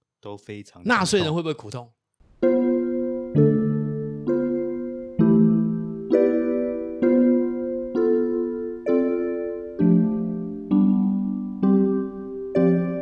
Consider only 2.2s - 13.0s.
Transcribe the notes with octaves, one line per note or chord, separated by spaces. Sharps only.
B3 F4 C5
D3 A3 D4 A4
B3 F4 C5
E3 A3 E4 G4
B3 E4 G4 B4 D5
B3 F4 C5
B3 F4 A4
C4 F4 A4 D5
F3 A3 D4 G4
G3 B3 D4
G3 C4 G4
F3 C4 G4 D5